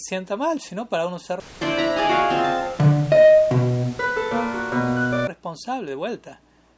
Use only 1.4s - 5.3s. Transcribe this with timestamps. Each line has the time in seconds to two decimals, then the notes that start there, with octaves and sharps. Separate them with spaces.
1.61 D4 E4 C5 D5
1.77 E4 A#5 B5
1.96 G#4 D5 D#5 G#5
2.09 F#4 G#4 F5
2.30 C4 F4
2.44 A5
2.80 D3
3.12 D#5
3.51 B2
3.99 B4
4.16 A4
4.31 A#2
4.54 F#4
4.72 B2
4.96 F#6
5.12 D5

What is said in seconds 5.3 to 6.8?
responsable, de vuelta.